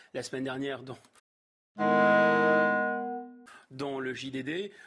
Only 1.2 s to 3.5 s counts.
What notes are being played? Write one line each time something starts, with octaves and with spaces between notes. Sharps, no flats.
A2 D#3 G#3 B3 A#4 F#5